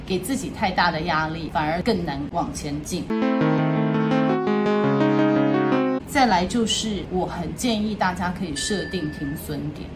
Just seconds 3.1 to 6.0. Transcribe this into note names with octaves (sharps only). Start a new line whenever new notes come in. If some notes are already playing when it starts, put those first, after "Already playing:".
Already playing: A3 E4
C4
D#3
D#3
A3
A3
C4
F#4
G#3
G#3
C#3
D#4
D#4
C#3
F#4
C4